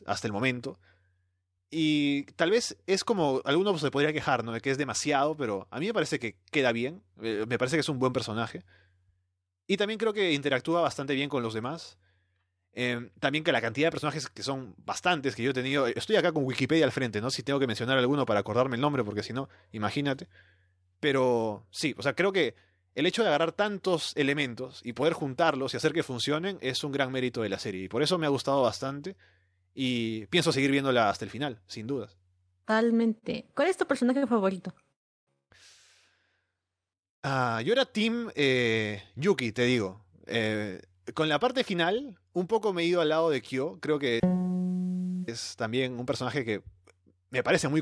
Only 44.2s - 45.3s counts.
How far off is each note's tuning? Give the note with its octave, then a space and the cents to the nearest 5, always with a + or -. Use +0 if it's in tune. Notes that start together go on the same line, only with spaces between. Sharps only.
F#3 -30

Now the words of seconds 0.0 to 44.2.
hasta el momento. Y tal vez es como, algunos se podría quejar, ¿no? De que es demasiado, pero a mí me parece que queda bien. Eh, me parece que es un buen personaje. Y también creo que interactúa bastante bien con los demás. Eh, también que la cantidad de personajes que son bastantes que yo he tenido. Estoy acá con Wikipedia al frente, ¿no? Si tengo que mencionar alguno para acordarme el nombre, porque si no, imagínate. Pero sí, o sea, creo que el hecho de agarrar tantos elementos y poder juntarlos y hacer que funcionen es un gran mérito de la serie. Y por eso me ha gustado bastante. Y pienso seguir viéndola hasta el final, sin dudas. Totalmente. ¿Cuál es tu personaje favorito? Ah, yo era Team eh, Yuki, te digo. Eh, con la parte final, un poco me he ido al lado de Kyo. Creo que